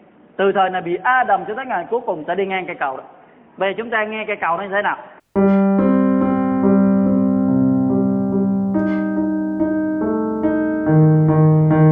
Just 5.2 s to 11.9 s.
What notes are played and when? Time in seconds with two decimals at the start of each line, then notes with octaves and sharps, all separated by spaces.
5.36 G3
5.79 C4
6.21 C4
6.63 G3
7.06 C4
7.48 C3
7.90 G3
8.32 G3
8.74 D#4
9.16 D#4
9.60 D#4
10.01 A3
10.43 D#4
10.86 D#3
11.28 D#3
11.71 D#3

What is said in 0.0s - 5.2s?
từ thời này bị Adam cho tới ngày cuối cùng sẽ đi ngang cây cầu đó. Bây giờ chúng ta nghe cây cầu nó như thế nào?